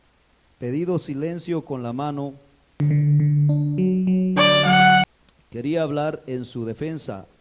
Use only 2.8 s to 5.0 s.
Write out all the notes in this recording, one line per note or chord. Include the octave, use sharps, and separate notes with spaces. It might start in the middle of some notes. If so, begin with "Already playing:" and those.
Already playing: D3
D3
D3
D4
F#3
F#3
D3 D5
F#3 F#5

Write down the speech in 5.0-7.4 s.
quería hablar en su defensa